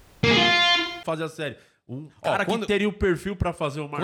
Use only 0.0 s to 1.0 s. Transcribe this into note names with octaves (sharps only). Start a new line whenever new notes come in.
A#3
G#4
F4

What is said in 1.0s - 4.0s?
fazer a série. Um Ó, cara quando- que teria o perfil pra fazer o Marcel.